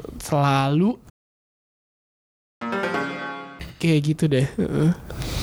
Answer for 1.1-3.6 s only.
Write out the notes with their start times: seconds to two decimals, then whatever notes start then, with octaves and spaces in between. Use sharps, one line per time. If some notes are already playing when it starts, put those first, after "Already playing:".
2.61 A#2
2.72 G3
2.83 F3
2.94 C#3